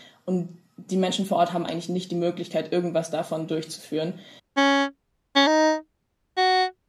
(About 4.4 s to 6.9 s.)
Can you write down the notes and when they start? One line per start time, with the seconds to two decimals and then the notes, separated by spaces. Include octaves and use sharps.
4.57 C#4
5.36 C#4
5.47 D#4
6.37 F#4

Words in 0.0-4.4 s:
und die Menschen vor Ort haben eigentlich nicht die Möglichkeit, irgendwas davon durchzuführen.